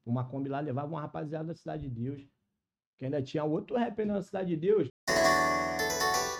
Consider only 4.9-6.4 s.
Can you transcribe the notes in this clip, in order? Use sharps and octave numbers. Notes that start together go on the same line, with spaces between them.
E2 D3 F#3 F#4
E4
D4 F#4
A4
B4
F#4 A4
G4 B4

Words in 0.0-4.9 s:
Uma Kombi lá levava uma rapaziada da Cidade de Deus. Que ainda tinha outro rap na Cidade de Deus.